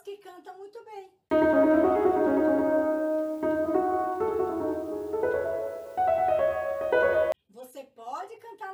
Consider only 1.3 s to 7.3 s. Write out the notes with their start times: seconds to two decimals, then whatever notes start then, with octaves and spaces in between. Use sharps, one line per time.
1.31 D#4
1.42 D#4
1.53 C#4
1.63 D#4
1.74 E4
1.84 F#4
1.95 G#4
2.05 F#4
2.16 D#4
2.26 C#4
2.37 D#4
2.47 C#4
2.58 D#4
3.43 D#4
3.65 E4
3.74 F#4
4.20 A4
4.28 G#4
4.39 F#4
4.49 E4
4.60 D#4
4.91 G#4
5.13 A4
5.23 B4
5.34 C#5
5.44 E5
5.97 F#5
6.07 E5
6.18 F#5
6.28 D#5
6.39 C#5
6.81 D#5
6.92 B4
7.02 C#5
7.13 D#5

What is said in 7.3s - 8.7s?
Você pode cantar